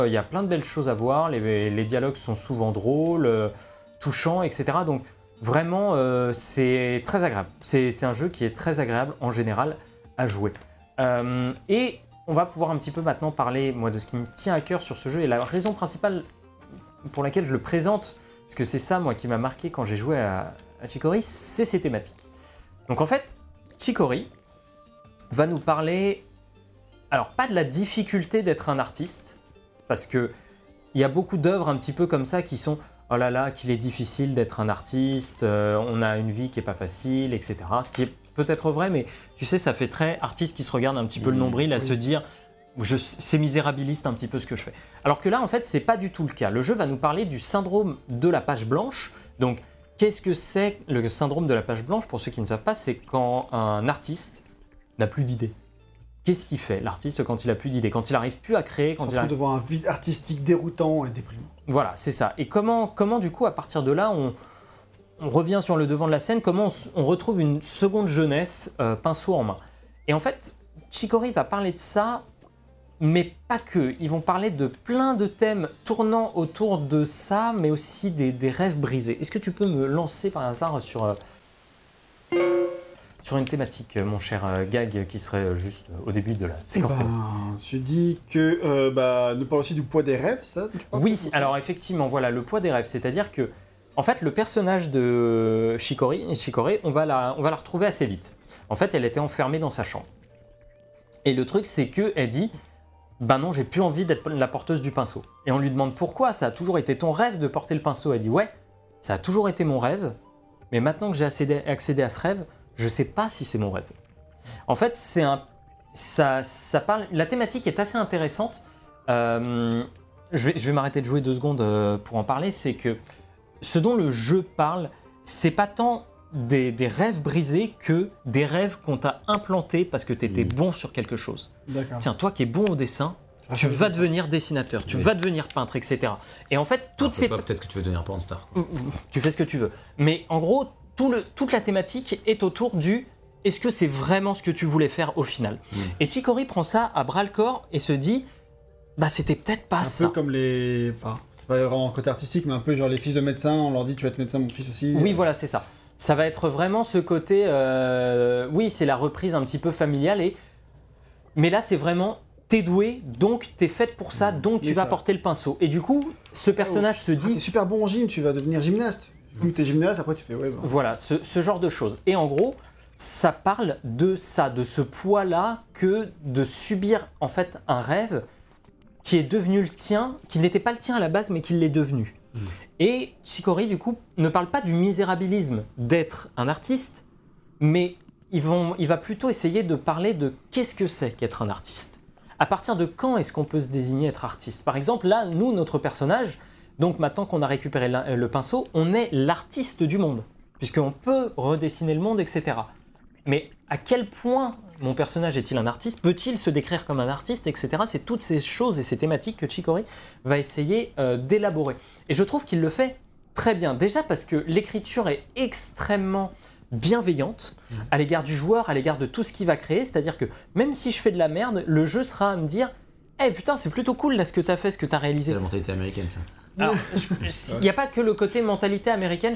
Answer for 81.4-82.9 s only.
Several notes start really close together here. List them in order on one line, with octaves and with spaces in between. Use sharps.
F4 C5 C#5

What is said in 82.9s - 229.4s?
sur une thématique, euh, mon cher euh, Gag, qui serait juste au début de la Eh séquence ben, tu dis que euh, bah, nous parle aussi du poids des rêves, ça Oui, alors effectivement, voilà, le poids des rêves, c'est-à-dire que, en fait, le personnage de Shikori, Shikori, on va la, on va la retrouver assez vite. En fait, elle était enfermée dans sa chambre. Et le truc, c'est que elle dit, ben non, j'ai plus envie d'être la porteuse du pinceau. Et on lui demande pourquoi, ça a toujours été ton rêve de porter le pinceau? Elle dit, ouais, ça a toujours été mon rêve, mais maintenant que j'ai accédé, à ce rêve, je sais pas si c'est mon rêve. En fait, c'est un, ça, ça la thématique est assez intéressante. Euh, je vais, je vais m'arrêter de jouer deux secondes euh, pour en parler, c'est que ce dont le jeu parle, c'est pas tant des, des rêves brisés que des rêves qu'on t'a implantés parce que tu étais Mm. bon sur quelque chose. Tiens, toi qui es bon au dessin, tu vas devenir dessinateur, tu Oui. vas devenir peintre, etc. Et en fait, toutes Après, ces... Peut-être que tu veux devenir pornstar. quoi. Tu fais ce que tu veux. Mais en gros, tout le, toute la thématique est autour du est-ce que c'est vraiment ce que tu voulais faire au final? Et Chicory prend ça à bras le corps et se dit bah c'était peut-être pas un ça. peu comme les. Enfin, c'est pas vraiment côté artistique, mais un peu genre les fils de médecins, on leur dit tu vas être médecin, mon fils aussi. Oui, voilà, c'est ça. Ça va être vraiment ce côté. euh, oui, c'est la reprise un petit peu familiale. Et... Mais là, c'est vraiment. T'es doué, donc t'es faite pour ça, donc tu vas ça. porter le pinceau. Et du coup, ce personnage se Ah, t'es dit. super bon en gym, tu vas devenir gymnaste. Comme t'es gymnaste, après tu fais ouais. Bah. Voilà, ce, ce genre de choses. Et en gros, ça parle de ça, de ce poids-là, que de subir en fait un rêve qui est devenu le tien, qui n'était pas le tien à la base, mais qui l'est devenu. Et Chikori, du coup, ne parle pas du misérabilisme d'être un artiste, mais il va plutôt essayer de parler de qu'est-ce que c'est qu'être un artiste. À partir de quand est-ce qu'on peut se désigner être artiste? Par exemple, là, nous, notre personnage, donc maintenant qu'on a récupéré le pinceau, on est l'artiste du monde, puisqu'on peut redessiner le monde, etc. Mais à quel point mon personnage est-il un artiste? Peut-il se décrire comme un artiste, etc. C'est toutes ces choses et ces thématiques que Chikori va essayer euh, d'élaborer. Et je trouve qu'il le fait très bien. Déjà parce que l'écriture est extrêmement bienveillante à l'égard du joueur, à l'égard de tout ce qu'il va créer. C'est-à-dire que même si je fais de la merde, le jeu sera à me dire Eh putain, c'est plutôt cool là ce que t'as fait, ce que t'as C'est réalisé. la mentalité américaine, ça. Alors, il n'y a pas que le côté mentalité américaine.